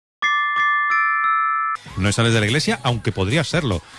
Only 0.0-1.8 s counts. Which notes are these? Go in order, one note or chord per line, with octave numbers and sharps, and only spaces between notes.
D6 A6 C7
D6 A6 C7
E6 A6 D7
E6